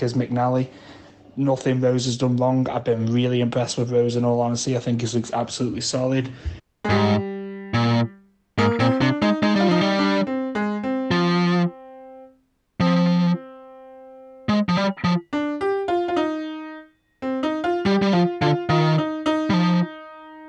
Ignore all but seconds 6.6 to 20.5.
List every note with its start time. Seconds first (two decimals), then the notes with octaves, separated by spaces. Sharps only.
6.84 G#3
6.89 G#2 G3
7.74 A#2
8.58 G#2 A#3
8.80 A#2 C4
9.01 C3 D4
9.22 G#3 D#4
9.43 G#3 D#4
9.56 G3 F4
9.68 F3 D#4
9.81 G3
9.99 D4
10.27 C4
10.55 G#3
10.83 C4
11.11 F3
12.80 F3 C4
14.49 G#3
14.69 F3
14.77 G3
15.04 F3
15.33 D4
15.61 G4
15.88 F4
16.08 F4
16.16 D#4
17.22 C4
17.43 D#4
17.64 F4
17.85 G3 G4
18.02 G3
18.13 F3 F4
18.41 D3 F4
18.69 D#3 F4
18.98 D#4
19.26 D#4
19.50 G3
19.54 F3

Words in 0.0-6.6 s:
is McNally. Nothing Rose has done wrong. I've been really impressed with Rose in all honesty. I think he looks absolutely solid.